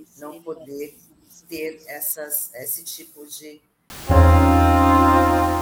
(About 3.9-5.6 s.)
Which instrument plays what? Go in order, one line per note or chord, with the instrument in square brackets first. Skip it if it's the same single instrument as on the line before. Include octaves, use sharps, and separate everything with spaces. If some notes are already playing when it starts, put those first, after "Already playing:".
[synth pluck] E2 C#4 [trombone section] C4 D#4 F4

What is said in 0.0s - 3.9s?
não poder ter essas, esse tipo de